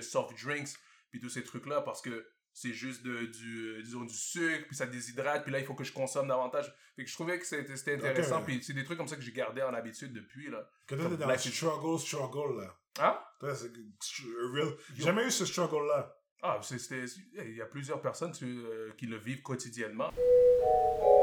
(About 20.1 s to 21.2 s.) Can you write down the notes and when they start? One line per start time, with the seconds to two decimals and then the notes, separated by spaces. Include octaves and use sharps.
20.17 B4
20.59 A4 A#4 D#5 F#5
21.00 G#4 B4 C#5 D5 F#5 G#5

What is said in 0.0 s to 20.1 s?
soft drinks, puis tous ces trucs-là, parce que c'est juste de, du, euh, disons, du sucre, puis ça déshydrate, puis là il faut que je consomme davantage. Fait que je trouvais que c'était intéressant, puis c'est des trucs comme ça que j'ai gardé en habitude depuis, là. que toi t'es dans le struggle struggle là Hein? toi c'est real j'ai Yo. jamais eu ce struggle là Ah, c'était. Il y a plusieurs personnes tu, euh, qui le vivent quotidiennement.